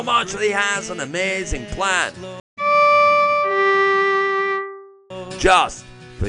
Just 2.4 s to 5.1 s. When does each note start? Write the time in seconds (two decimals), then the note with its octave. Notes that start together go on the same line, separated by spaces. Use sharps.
2.62 D5
3.48 G4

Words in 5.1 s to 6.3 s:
just for